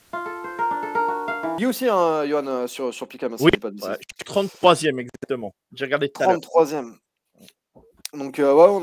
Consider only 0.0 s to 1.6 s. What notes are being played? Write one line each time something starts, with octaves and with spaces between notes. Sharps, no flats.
F4
A4
C5
A#4
D4
A4
A#4
F#4
F5
E3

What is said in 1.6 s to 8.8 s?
y es aussi, hein, Johan, sur, sur Piquem. Oui, pas 33e exactement. J'ai regardé 33e. Donc ouais, on